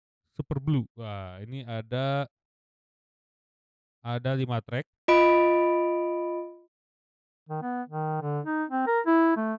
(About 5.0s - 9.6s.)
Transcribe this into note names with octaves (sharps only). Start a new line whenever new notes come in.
F4 D#5 B5 D7
D#3
B3
D#3
D3
D#4
C4
A#4
E4
A3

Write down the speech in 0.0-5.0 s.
Super Blue. Wah, ini ada ada 5 track,